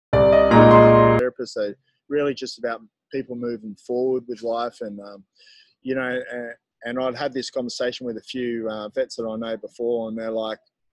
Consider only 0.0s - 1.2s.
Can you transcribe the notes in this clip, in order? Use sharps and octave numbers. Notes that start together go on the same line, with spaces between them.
C2 D5
D#5
A#2 G#3 D#4 A#5
C6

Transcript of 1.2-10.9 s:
therapist. They really just about people moving forward with life. And um, you know and, and, I'd had this conversation with a few uh, vets that I know before and they're like